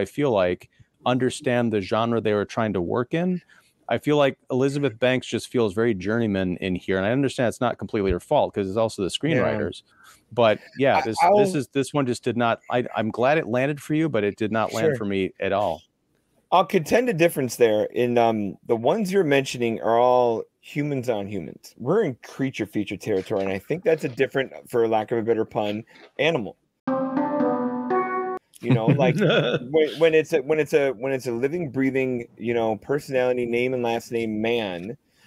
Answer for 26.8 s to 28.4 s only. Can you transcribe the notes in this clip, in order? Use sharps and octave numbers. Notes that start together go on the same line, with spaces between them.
C4
D4
B3
F#4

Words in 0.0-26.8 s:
I feel like understand the genre they were trying to work in. I feel like Elizabeth Banks just feels very journeyman in here, and I understand it's not completely her fault because it's also the screenwriters. But yeah, this I'll- this is this one just did not. I, I'm glad it landed for you, but it did not land Sure. for me at all. I'll contend a difference there. In um, the ones you're mentioning are all humans on humans. We're in creature feature territory, and I think that's a different, for lack of a better pun, animal.